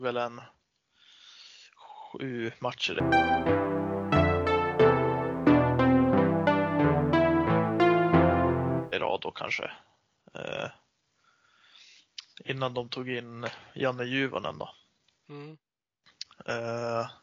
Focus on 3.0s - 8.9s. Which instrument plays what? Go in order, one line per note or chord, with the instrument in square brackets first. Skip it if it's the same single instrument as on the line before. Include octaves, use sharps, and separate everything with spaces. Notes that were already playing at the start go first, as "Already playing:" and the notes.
Already playing: [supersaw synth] E2 C3 E3
G5
G2 E3
F2 D3 E5
A4
E2 C3 E3 A4
E2 B2 D4
C4
G2 E3
D4
E2 D3
E4
A2 E3
F4
F2 C3 E3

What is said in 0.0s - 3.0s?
väl en sju matcher